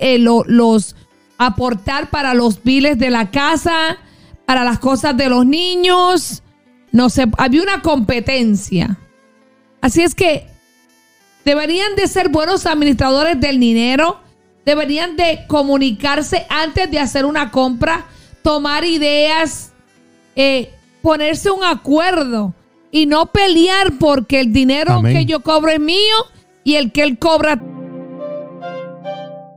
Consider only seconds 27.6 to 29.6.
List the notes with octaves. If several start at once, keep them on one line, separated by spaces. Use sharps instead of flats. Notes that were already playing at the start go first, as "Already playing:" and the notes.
Already playing: D3 F3 C4
D5
C5 F5
D5 G5